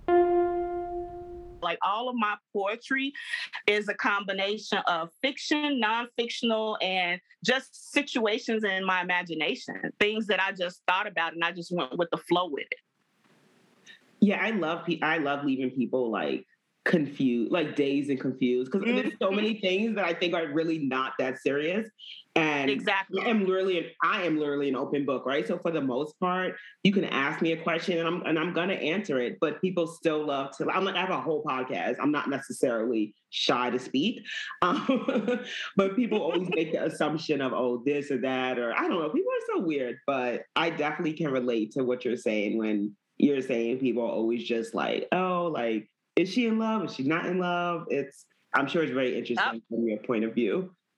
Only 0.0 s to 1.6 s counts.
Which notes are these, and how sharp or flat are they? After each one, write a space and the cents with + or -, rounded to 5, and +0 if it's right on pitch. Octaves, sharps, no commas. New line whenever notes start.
F4 +5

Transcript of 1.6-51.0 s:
Like all of my poetry is a combination of fiction, non-fictional, and just situations in my imagination, things that I just thought about and I just went with the flow with it. Yeah, I love I love leaving people like confused, like dazed and confused, because mm-hmm. there's so many things that I think are really not that serious. And exactly, I am literally, I am literally an open book, right? So for the most part, you can ask me a question and I'm and I'm gonna answer it. But people still love to. I'm like, I have a whole podcast. I'm not necessarily shy to speak, um, but people always make the assumption of oh this or that or I don't know. People are so weird, but I definitely can relate to what you're saying when you're saying people are always just like oh like is she in love? Is she not in love? It's I'm sure it's very interesting from your point of view.